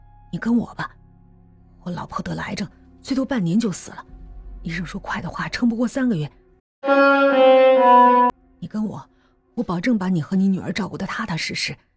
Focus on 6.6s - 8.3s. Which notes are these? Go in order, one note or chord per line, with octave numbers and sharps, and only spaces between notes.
C#4
C4
B3